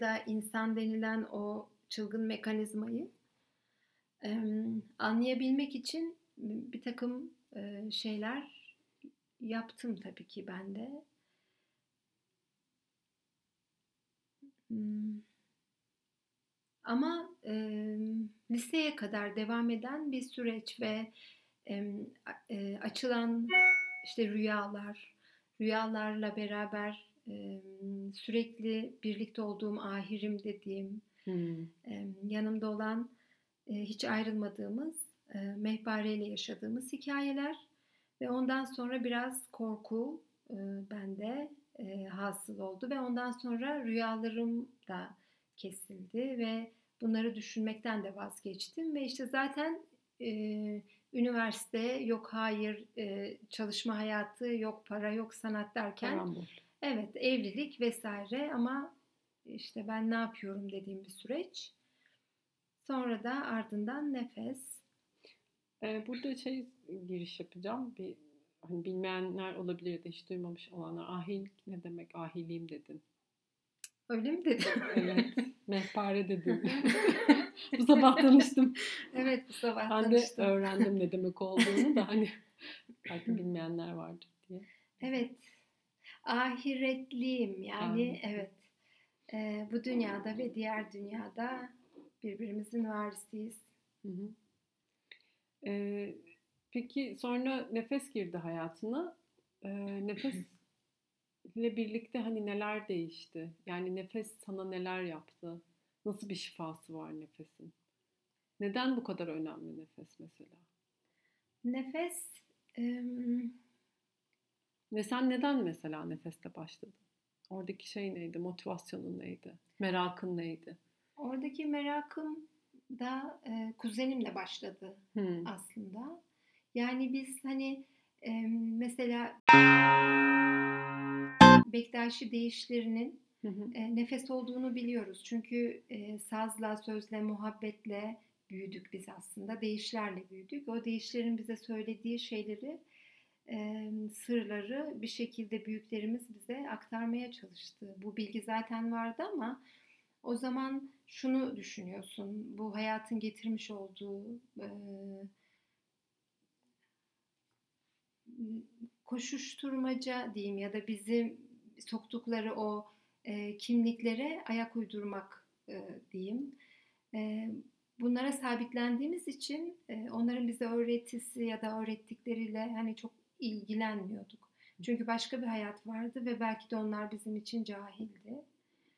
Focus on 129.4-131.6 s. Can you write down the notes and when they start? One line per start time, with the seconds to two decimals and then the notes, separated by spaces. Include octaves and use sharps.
129.49 C#3 C4 A#5
131.41 B1 C5 A5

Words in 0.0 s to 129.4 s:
da insan denilen o çılgın mekanizmayı e, anlayabilmek için bir takım e, şeyler yaptım tabii ki ben de. Hmm. Ama e, liseye kadar devam eden bir süreç ve e, e, açılan işte rüyalar, rüyalarla beraber e, sürekli birlikte olduğum ahirim dediğim, Hmm. e, yanımda olan e, hiç ayrılmadığımız e, mehpareyle yaşadığımız hikayeler ve ondan sonra biraz korku e, bende e, hasıl oldu ve ondan sonra rüyalarım da kesildi ve bunları düşünmekten de vazgeçtim ve işte zaten e, üniversite yok hayır e, çalışma hayatı yok para yok sanat derken Karambol. evet evlilik vesaire ama işte ben ne yapıyorum dediğim bir süreç. Sonra da ardından nefes. Ee, burada şey giriş yapacağım. Bir hani bilmeyenler olabilir da hiç duymamış olanlar. Ahilik ne demek? Ahiliyim dedin. Öyle mi dedim? Evet. Mehpare dedin. bu sabah tanıştım. evet bu sabah Ben de tanıştım. öğrendim ne demek olduğunu da hani belki bilmeyenler vardır diye. Evet. Ahiretliyim yani Ahiretli. evet. Ee, bu dünyada ve diğer dünyada birbirimizin varisiyiz. Hı hı. Ee, peki sonra nefes girdi hayatına. Ee, nefesle birlikte hani neler değişti? Yani nefes sana neler yaptı? Nasıl bir şifası var nefesin? Neden bu kadar önemli nefes mesela? Nefes em, Ve sen neden mesela nefeste başladın? Oradaki şey neydi? Motivasyonun neydi? Merakın neydi? oradaki merakım da e, kuzenimle başladı Hmm. aslında. Yani biz hani em, mesela